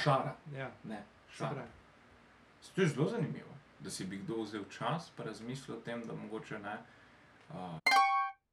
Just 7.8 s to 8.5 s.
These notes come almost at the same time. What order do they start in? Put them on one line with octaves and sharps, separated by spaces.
C6 G5 C#6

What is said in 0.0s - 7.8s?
Šara, Ja, ne, šara. prej. To je zelo zanimivo, da si bi kdo vzel čas pa razmislil o tem, da mogoče ne uh,